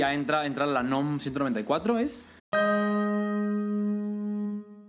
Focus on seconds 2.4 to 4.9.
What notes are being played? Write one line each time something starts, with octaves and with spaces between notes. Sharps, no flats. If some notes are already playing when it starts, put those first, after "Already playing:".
G#3 D#5 G6